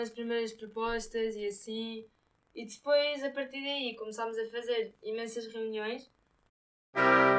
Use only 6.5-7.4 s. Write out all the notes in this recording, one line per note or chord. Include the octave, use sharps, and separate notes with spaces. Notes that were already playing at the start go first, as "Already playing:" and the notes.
C3 G3 E4 G4 A#4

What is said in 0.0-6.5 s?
nas primeiras propostas e assim. E depois, a partir daí, começámos a fazer imensas reuniões.